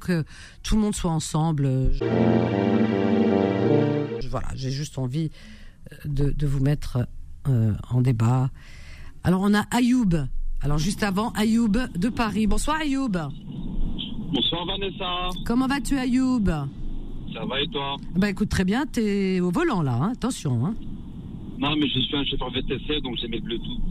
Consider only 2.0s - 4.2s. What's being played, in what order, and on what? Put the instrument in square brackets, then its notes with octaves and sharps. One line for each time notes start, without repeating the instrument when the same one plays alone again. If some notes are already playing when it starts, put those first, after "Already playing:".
Already playing: [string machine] A#2 A3 E4 G4 A#4
[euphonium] F2
G2
G2
G2
D3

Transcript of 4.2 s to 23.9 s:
voilà, j'ai juste envie euh, de, de vous mettre euh, en débat. Alors on a Ayoub. Alors juste avant, Ayoub de Paris. Bonsoir Ayoub. Bonsoir Vanessa. Comment vas-tu Ayoub? Ça va et toi? Bah écoute très bien, t'es au volant là, hein attention. Hein. Non, mais je suis un chauffeur VTC, donc j'ai mes Bluetooth.